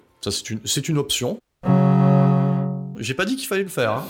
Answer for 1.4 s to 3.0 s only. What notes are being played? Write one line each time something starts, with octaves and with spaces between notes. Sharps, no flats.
C#3 F#3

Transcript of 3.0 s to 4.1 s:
J'ai pas dit qu'il fallait le faire. Hein.